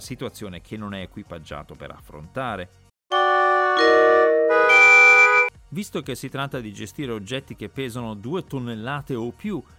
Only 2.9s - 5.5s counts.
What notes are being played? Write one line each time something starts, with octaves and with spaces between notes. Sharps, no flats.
F#4 D5 G5
E4 A#4 D#5
G#4 B4
G5 D7